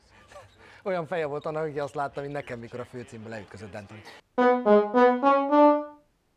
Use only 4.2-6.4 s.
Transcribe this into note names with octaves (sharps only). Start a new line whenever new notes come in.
B3
G#3
B3
C#4
D4